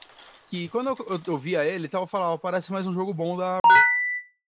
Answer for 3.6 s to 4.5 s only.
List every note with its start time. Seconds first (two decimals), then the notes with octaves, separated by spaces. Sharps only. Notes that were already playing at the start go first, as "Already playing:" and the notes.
3.64 A#5
3.70 F#6
3.75 B6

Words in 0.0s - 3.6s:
Que quando eu, eu, eu via ele, tava falando, parece mais um jogo bom da